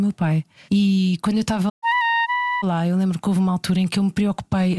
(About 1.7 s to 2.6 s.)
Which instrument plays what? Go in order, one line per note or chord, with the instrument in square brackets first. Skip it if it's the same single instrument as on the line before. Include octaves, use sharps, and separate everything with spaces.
[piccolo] A#5
B5
A#5
B5